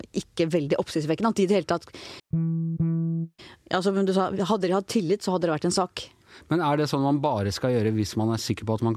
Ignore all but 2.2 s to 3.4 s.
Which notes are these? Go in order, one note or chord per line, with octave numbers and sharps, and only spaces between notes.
E3
E3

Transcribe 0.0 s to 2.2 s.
ikke veldig oppsiktsvekkende. At de i det hele tatt